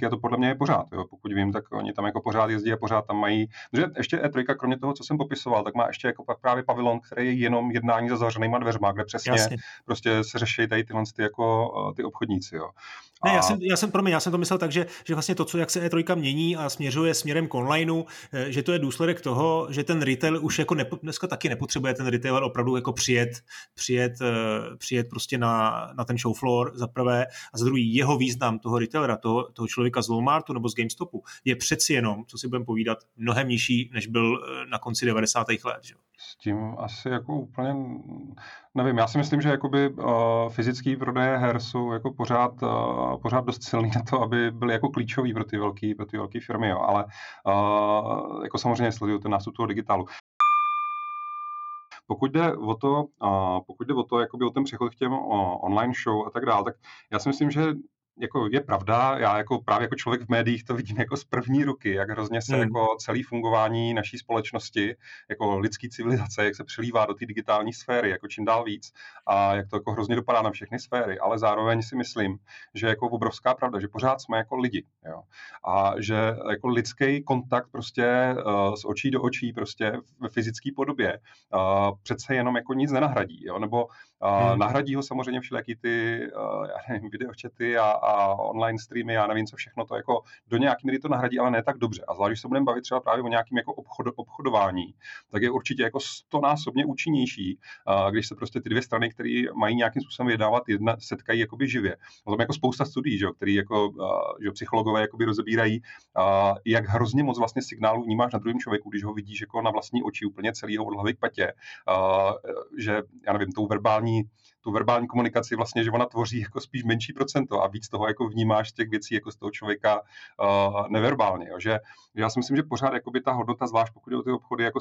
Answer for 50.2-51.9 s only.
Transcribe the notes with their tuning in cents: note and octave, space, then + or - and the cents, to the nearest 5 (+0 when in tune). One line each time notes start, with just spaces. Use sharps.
D6 +30